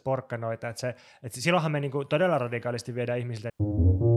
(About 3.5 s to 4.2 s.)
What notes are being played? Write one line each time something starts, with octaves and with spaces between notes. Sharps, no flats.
G#2
E2
F#2
A#2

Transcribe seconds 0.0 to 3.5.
porkkanoita, että, se, että silloinhan me niin kuin todella radikaalisti viedään ihmisiltä